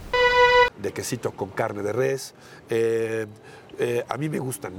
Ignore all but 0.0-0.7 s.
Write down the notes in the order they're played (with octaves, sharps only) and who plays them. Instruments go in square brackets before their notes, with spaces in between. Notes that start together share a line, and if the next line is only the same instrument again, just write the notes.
[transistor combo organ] B4